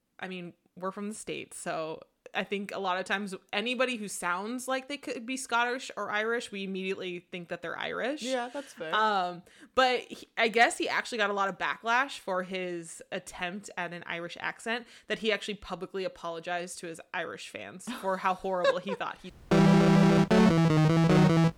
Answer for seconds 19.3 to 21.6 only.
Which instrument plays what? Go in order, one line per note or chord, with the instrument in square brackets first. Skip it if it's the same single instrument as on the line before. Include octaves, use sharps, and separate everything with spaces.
[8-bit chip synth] E3 G3
F#3 A3
E3
D#3
E3
D#3 F#3
E3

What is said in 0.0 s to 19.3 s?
I mean, we're from the states, so I think a lot of times anybody who sounds like they could be Scottish or Irish, we immediately think that they're Irish. yeah, that's fair. Um, but he, I guess he actually got a lot of backlash for his attempt at an Irish accent. That he actually publicly apologized to his Irish fans for how horrible he thought he